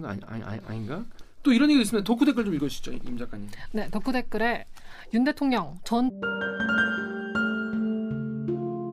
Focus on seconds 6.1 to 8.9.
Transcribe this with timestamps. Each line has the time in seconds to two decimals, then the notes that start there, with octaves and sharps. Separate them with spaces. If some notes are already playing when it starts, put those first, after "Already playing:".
Already playing: G3
6.22 A#4 F6
6.41 G6
6.60 A3 G6
6.69 F6
6.78 G6
6.98 G4
7.35 A3 F6
7.73 A3
8.11 C#3
8.48 F4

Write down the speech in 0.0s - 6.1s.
거 아니, 아니, 아니 아닌가? 또 이런 얘기 있으면 덕후 댓글 좀 읽어주시죠 임 작가님. 네, 덕후 댓글에 윤 대통령 전